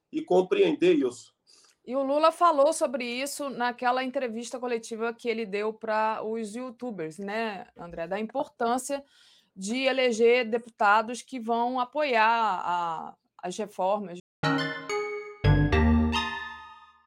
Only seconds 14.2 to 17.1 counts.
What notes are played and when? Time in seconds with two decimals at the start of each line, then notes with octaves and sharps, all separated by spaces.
14.43 D#3 C#4 A#4 D#5 E6 F#6
14.58 C6 F#6 A6
14.89 G#4 C#7
15.44 G#1 G2 D3 D4 G#6
15.72 D#2 A#3 G4 A5 A#6
16.12 A5 A#5 C6 D#6 A6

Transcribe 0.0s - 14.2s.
e compreender isso. E o Lula falou sobre isso naquela entrevista coletiva que ele deu para os youtubers, né, André? Da importância de eleger deputados que vão apoiar a, as reformas